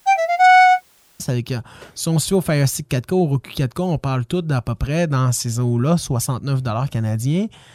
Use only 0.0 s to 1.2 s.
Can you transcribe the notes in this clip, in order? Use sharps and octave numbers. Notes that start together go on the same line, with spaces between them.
G5
E5
F5
F#5